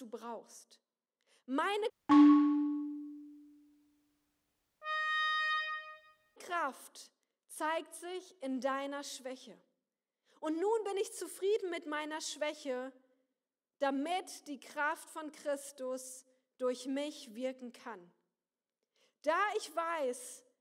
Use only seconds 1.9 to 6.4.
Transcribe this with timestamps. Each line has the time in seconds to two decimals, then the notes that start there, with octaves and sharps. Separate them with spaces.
2.09 D4 C#6
4.84 D#5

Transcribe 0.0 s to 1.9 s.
du brauchst. Meine